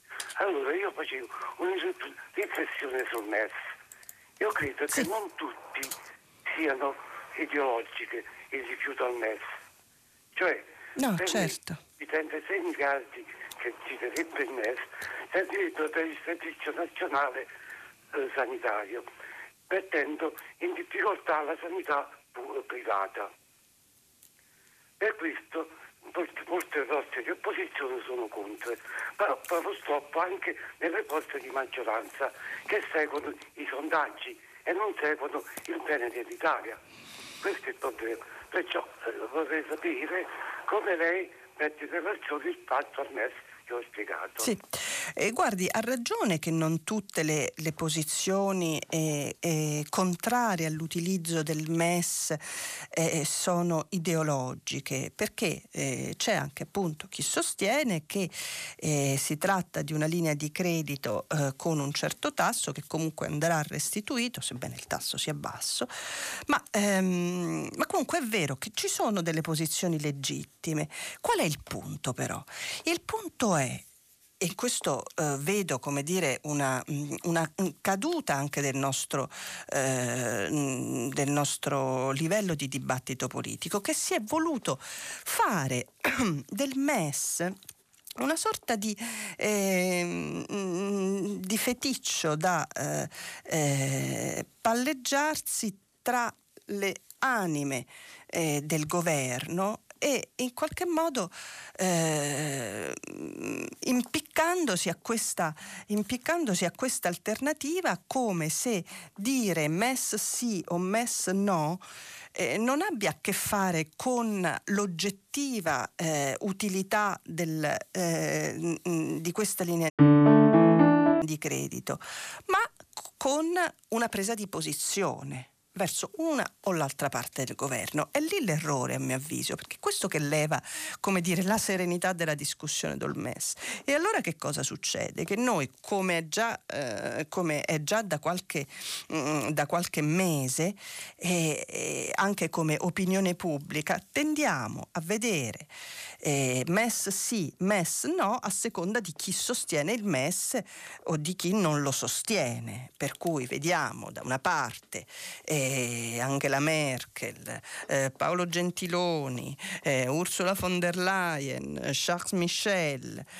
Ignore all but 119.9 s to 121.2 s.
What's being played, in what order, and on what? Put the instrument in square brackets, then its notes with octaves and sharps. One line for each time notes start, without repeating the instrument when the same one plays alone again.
[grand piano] D3
A3
E3
D4
E4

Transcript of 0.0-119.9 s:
Allora, io facevo una riflessione sul MES. Io credo Sì. che non tutti siano ideologiche il rifiuto al MES. Cioè, No, certo. i 36 miliardi che ci darebbe il MES servirebbero per il servizio nazionale eh, sanitario, mettendo in difficoltà la sanità privata. Per questo molte, molte forze di opposizione sono contro, però purtroppo anche nelle forze di maggioranza che seguono i sondaggi e non seguono il bene dell'Italia. Questo è il problema. Perciò eh, vorrei sapere come lei mette in relazione il patto al MES che ho spiegato. Sì, Eh, guardi, ha ragione che non tutte le, le posizioni eh, eh, contrarie all'utilizzo del MES eh, sono ideologiche, perché eh, c'è anche appunto chi sostiene che eh, si tratta di una linea di credito con un certo tasso che comunque andrà restituito, sebbene il tasso sia basso, ma, ehm, ma comunque è vero che ci sono delle posizioni legittime. Qual è il punto però? Il punto è e questo eh, vedo come dire una, mh, una caduta anche del nostro, eh, mh, del nostro livello di dibattito politico che si è voluto fare del MES una sorta di, eh, di feticcio da eh, eh, palleggiarsi tra le anime eh, del governo e in qualche modo eh, impiccandosi, a questa, impiccandosi a questa alternativa come se dire MES sì o MES no eh, non abbia a che fare con l'oggettiva eh, utilità del, eh, di questa linea